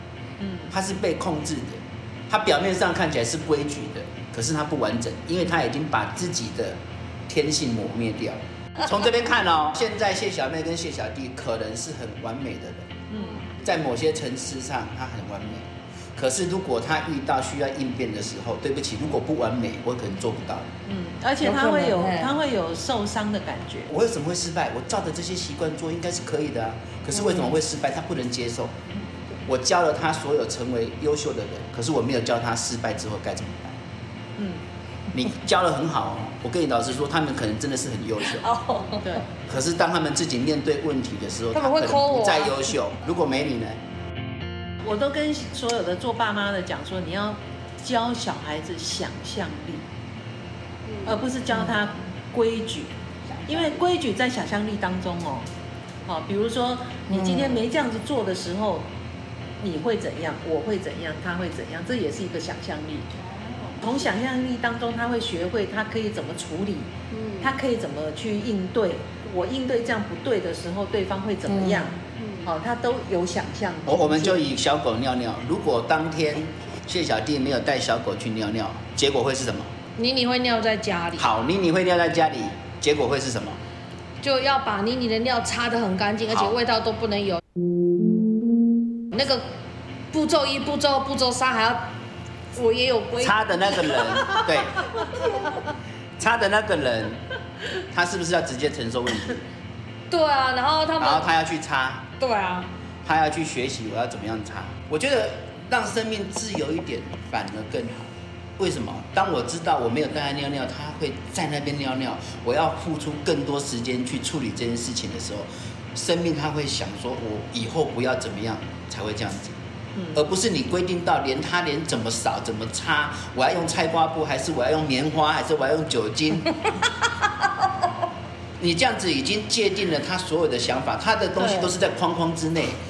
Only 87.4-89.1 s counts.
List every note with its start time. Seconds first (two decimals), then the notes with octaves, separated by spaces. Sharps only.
87.56 F3
87.99 A3
88.41 A#3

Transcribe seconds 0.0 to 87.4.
嗯，它是被控制的，它表面上看起来是规矩的。可是他不完整，因为他已经把自己的天性抹灭掉。从这边看哦，现在谢小妹跟谢小弟可能是很完美的人，嗯，在某些层次上他很完美。可是如果他遇到需要应变的时候，对不起，如果不完美，我可能做不到。嗯，而且他会有他会有受伤的感觉。我为什么会失败？我照着这些习惯做，应该是可以的啊。可是为什么会失败？他不能接受。我教了他所有成为优秀的人，可是我没有教他失败之后该怎么办。嗯，你教的很好哦，我跟你老实说，他们可能真的是很优秀。哦，对。可是当他们自己面对问题的时候，他们会抠我。不再优秀，如果没你呢？我都跟所有的做爸妈的讲说，你要教小孩子想象力，而不是教他规矩，因为规矩在想象力当中哦。好，比如说你今天没这样子做的时候，你会怎样？我会怎样？他会怎样？这也是一个想象力。从想象力当中，他会学会他可以怎么处理，嗯，他可以怎么去应对。我应对这样不对的时候，对方会怎么样？嗯，好，他都有想象。我我们就以小狗尿尿，如果当天谢小弟没有带小狗去尿尿，结果会是什么？妮妮会尿在家里。好，妮妮会尿在家里，结果会是什么？就要把妮妮的尿擦得很干净，而且味道都不能有。